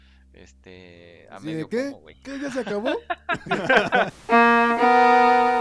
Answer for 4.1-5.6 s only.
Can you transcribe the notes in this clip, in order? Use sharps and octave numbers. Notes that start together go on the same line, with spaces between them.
A#3
B3 A#4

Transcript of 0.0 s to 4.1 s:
este, a medio ¿Qué? pomo, güey. ¿Qué? ¿Ya se acabó?